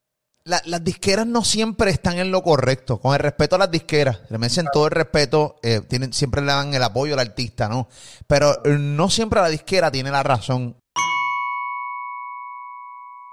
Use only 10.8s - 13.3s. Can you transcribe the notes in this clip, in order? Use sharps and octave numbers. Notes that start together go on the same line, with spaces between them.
B5 C#6 C#7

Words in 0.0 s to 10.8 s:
las disqueras no siempre están en lo correcto. Con el respeto a las disqueras, le merecen todo el respeto, eh, tienen, siempre le dan el apoyo al artista, ¿no? Pero eh, no siempre la disquera tiene la razón.